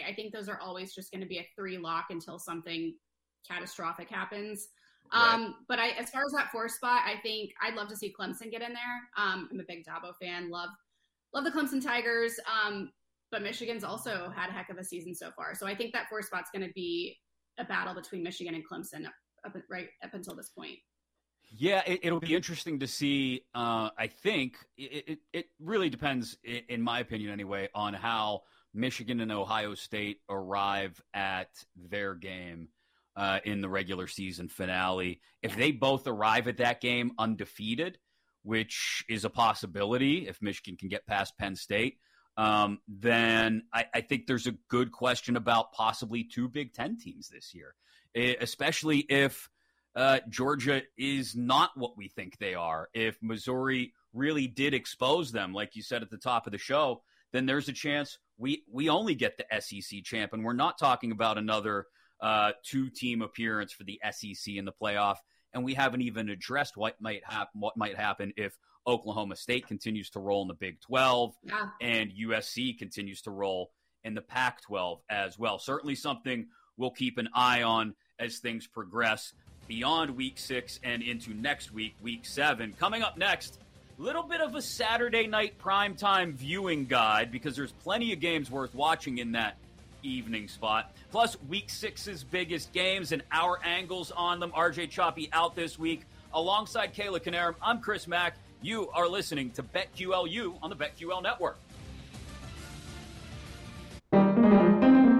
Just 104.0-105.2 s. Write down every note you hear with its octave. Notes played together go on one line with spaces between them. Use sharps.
D#3 G3
A#3
G#3
G3
F3 G#3
C4 D#4
C4
A#3